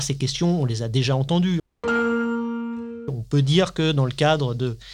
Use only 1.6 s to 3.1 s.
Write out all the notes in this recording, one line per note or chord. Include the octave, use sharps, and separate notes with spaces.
A#3 F6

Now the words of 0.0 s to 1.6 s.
Ces questions, on les a déjà entendues.